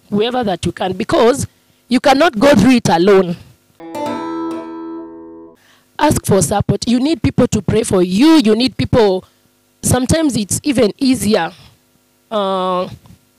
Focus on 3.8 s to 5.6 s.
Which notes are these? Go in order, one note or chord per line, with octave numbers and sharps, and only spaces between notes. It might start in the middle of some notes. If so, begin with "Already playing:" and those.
Already playing: E3
D4
E2 E4
E2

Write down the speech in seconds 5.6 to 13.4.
Ask for support. You need people to pray for you. You need people sometimes it's even easier uh,